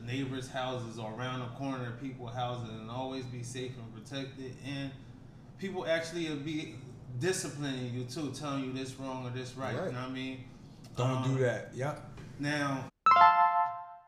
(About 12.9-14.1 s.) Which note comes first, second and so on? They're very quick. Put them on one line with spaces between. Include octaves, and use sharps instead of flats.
E6 C6 F5 A5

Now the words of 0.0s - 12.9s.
neighbors' houses or around the corner of people's houses and always be safe and protected. And people actually be disciplining you too, telling you this wrong or this right. Right. You know what I mean? Don't Um, do that. Yep. now,